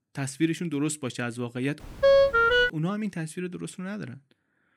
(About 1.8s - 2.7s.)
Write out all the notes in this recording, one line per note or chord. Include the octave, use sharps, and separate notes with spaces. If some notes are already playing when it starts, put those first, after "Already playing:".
C#5
A#4
B4